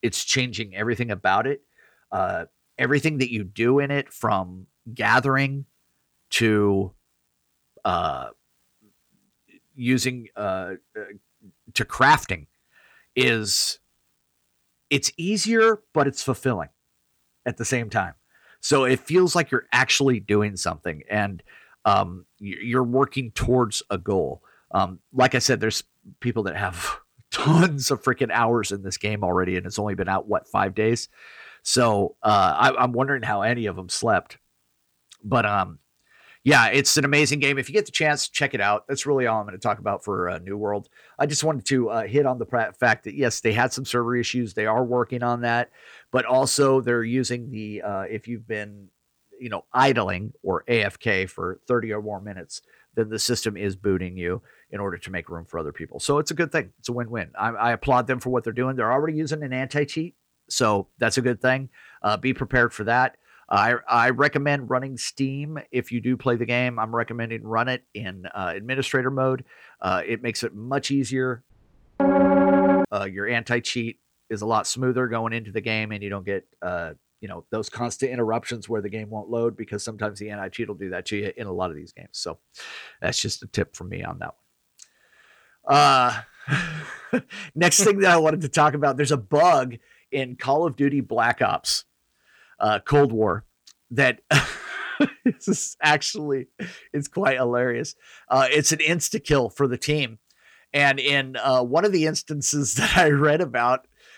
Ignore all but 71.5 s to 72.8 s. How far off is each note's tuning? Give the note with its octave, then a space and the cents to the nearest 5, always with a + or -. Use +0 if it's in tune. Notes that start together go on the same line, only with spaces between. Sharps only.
G3 -45 C#4 +0